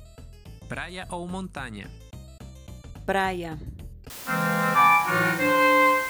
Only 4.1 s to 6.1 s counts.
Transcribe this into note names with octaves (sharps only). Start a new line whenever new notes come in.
C#3 E3 G#3 A#3 C4
F#5 G#5 A5 B5 D6
A2 E3 F#3 D#4 F4 F#4
D4 C5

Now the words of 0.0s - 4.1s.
Praia ou montanha? Praia.